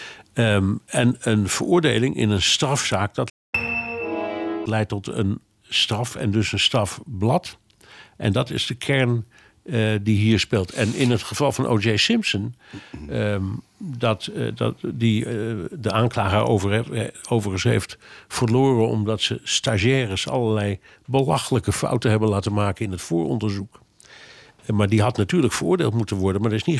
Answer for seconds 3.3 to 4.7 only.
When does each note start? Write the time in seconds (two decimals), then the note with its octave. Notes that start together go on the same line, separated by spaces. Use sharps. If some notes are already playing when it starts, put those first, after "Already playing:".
3.54 A#3 E7
3.99 G#2 G#3 E4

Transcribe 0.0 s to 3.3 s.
Ehm, en een veroordeling in een strafzaak, dat